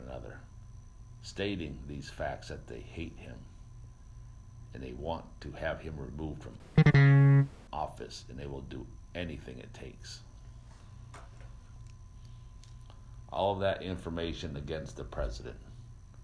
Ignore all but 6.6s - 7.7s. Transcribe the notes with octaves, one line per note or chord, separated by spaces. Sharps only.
D#3
D3
C#3